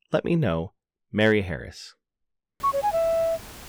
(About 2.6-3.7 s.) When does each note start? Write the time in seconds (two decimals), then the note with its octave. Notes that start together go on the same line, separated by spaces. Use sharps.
2.63 C#6
2.73 C#5
2.83 G#5
2.93 E5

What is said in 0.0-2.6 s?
Let me know. Mary Harris.